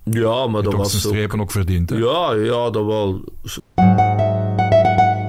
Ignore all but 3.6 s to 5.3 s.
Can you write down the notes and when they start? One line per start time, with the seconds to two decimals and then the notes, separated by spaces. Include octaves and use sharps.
3.78 G#2 F#3 F#5
3.98 F#5
4.19 E5
4.59 F#5
4.72 E5
4.85 F#5
4.98 F#5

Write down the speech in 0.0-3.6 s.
Ja, maar dat was zijn strepen ook verdiend. hè? Ja, ja, dat wel.